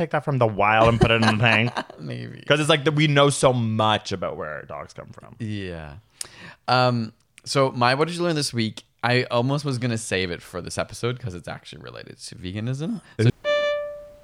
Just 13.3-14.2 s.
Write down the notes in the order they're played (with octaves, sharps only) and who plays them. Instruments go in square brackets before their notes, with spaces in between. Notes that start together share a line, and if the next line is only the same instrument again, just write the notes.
[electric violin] D5